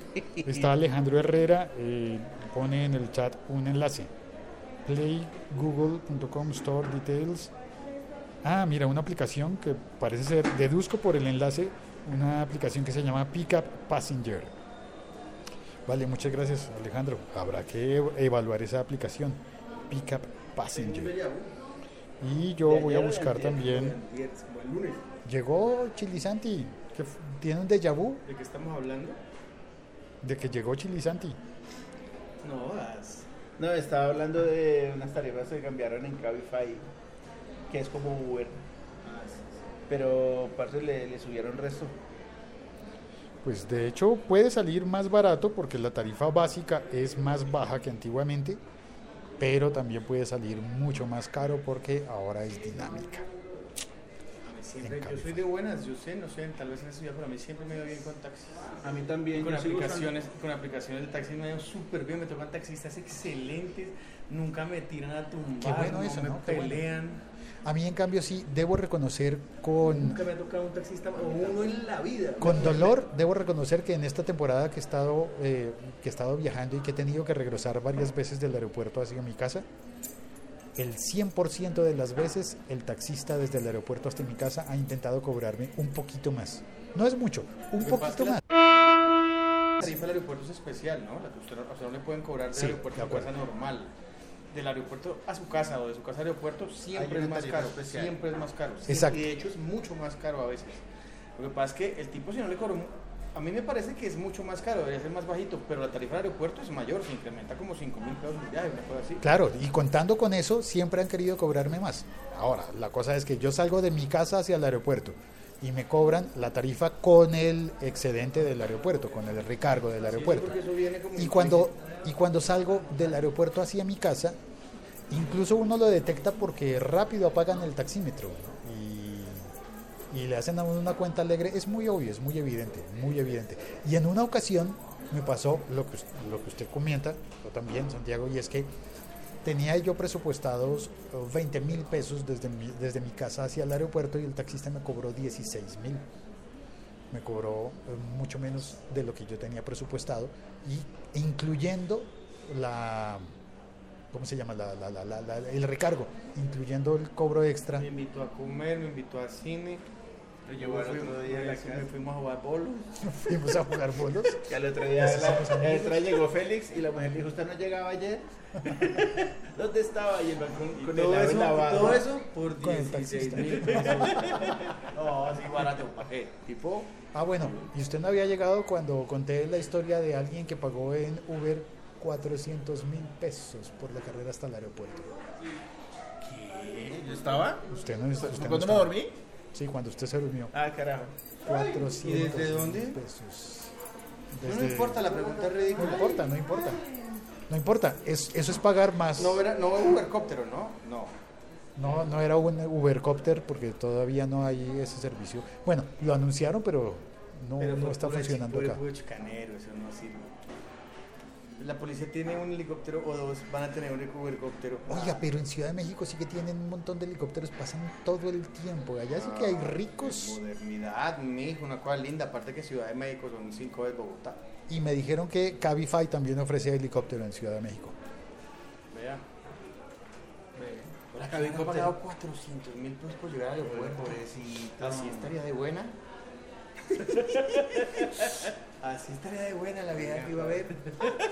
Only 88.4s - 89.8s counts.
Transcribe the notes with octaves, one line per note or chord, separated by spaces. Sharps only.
E4
E4